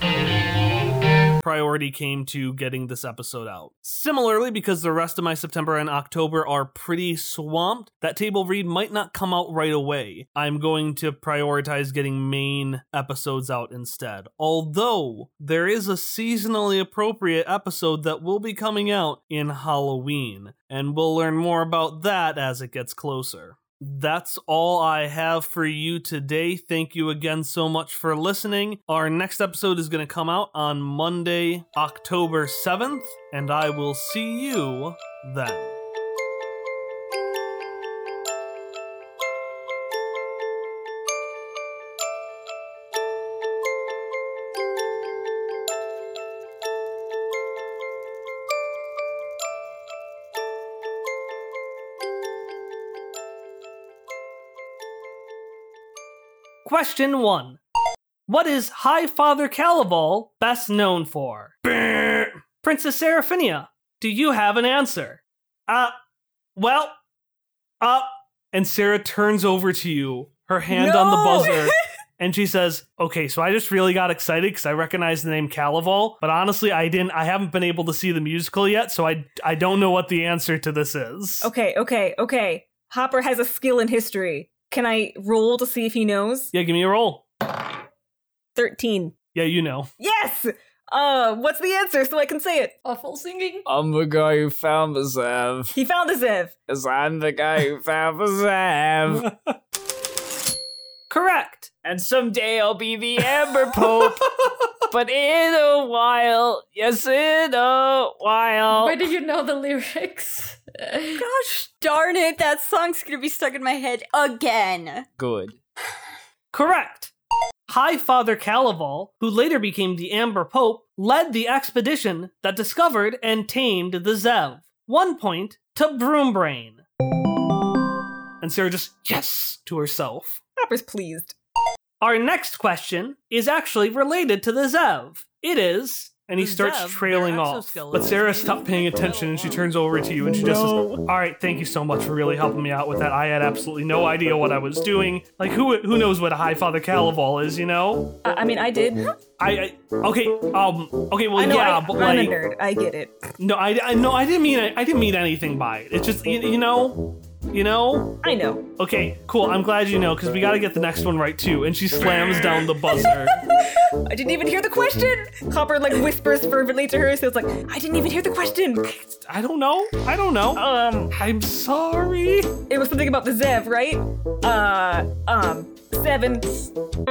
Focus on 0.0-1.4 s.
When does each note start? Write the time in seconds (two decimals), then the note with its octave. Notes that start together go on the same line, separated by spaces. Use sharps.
0.02 D#3 F3
0.16 C#3
0.27 G#2 F3
0.40 G2
0.52 G#2
0.69 A#2
0.80 C#3
0.86 C3
1.03 D#3 G3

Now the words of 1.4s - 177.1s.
priority came to getting this episode out. Similarly, because the rest of my September and October are pretty swamped, that table read might not come out right away. I'm going to prioritize getting main episodes out instead. Although, there is a seasonally appropriate episode that will be coming out in Halloween, and we'll learn more about that as it gets closer that's all I have for you today. Thank you again so much for listening. Our next episode is going to come out on Monday, October 7th, and I will see you then. Question 1. What is High Father Calival best known for? Princess Seraphinia, do you have an answer? Uh, well, uh, and Sarah turns over to you, her hand No! on the buzzer, and she says, "Okay, so I just really got excited because I recognize the name Calival, but honestly, I didn't. I haven't been able to see the musical yet, so I I don't know what the answer to this is." Okay, okay, okay. Hopper has a skill in history. Can I roll to see if he knows? Yeah, give me a roll. 13. Yeah, you know. Yes! Uh, what's the answer so I can say it? Awful singing. I'm the guy who found the Zev. He found the Zev. As I'm the guy who found the Zev. Correct. and someday I'll be the Amber Pope. but in a while, yes, in a while. Where do you know the lyrics? Gosh darn it, that song's gonna be stuck in my head again. Good. Correct. High Father Calival, who later became the Amber Pope, led the expedition that discovered and tamed the Zev. One point to Broombrain. And Sarah just, yes, to herself. Hopper's pleased. Our next question is actually related to the Zev. It is, and he The starts Zev, trailing off. But Sarah stopped paying attention and she turns over to you and she just says, All right, thank you so much for really helping me out with that. I had absolutely no idea what I was doing. Like, who who knows what a High Father Calival is, you know? I, I mean, I did. I, I okay, um, okay, well, I know, yeah, I, but I'm like, a nerd. I get it. no, I, I, no, I didn't mean, I didn't mean anything by it. It's just, you, you know, you know. I know. Okay, cool. I'm glad you know because we got to get the next one right too. And she slams down the buzzer. I didn't even hear the question. Hopper like whispers fervently to her, so it's like, I didn't even hear the question. I don't know. I don't know. Um, I'm sorry. it was something about the Zev, right? Uh, um, seven.